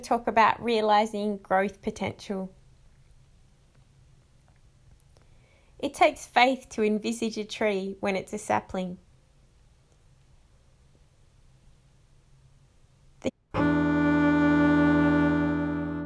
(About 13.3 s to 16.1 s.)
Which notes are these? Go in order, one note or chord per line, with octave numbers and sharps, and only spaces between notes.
E2 D4